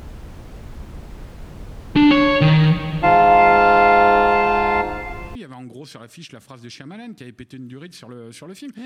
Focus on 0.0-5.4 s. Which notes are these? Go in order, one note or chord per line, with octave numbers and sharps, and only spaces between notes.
D4
C#5
D#3
G#2 F4 F5 A5